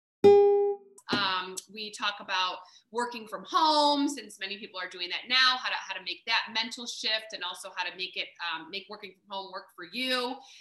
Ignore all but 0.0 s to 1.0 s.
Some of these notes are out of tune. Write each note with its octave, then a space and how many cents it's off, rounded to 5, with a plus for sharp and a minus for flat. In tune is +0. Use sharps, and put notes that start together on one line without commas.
G#4 -45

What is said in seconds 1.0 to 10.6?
Um, we talk about working from home, since many people are doing that now, how to how to make that mental shift, and also how to make it um, make working from home work for you.